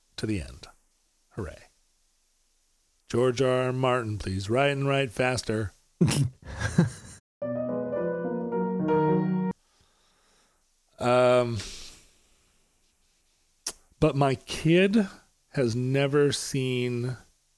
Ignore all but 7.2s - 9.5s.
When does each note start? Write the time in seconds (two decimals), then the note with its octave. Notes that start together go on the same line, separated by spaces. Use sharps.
7.42 B2 D5
7.56 D#5
7.69 G#3 B4
7.84 B4
7.92 D5
7.96 F3 B4
8.24 A#3
8.52 F#3 A#4
8.80 D#3
8.88 A#4
9.08 F#3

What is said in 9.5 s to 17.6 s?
Um, but my kid has never seen.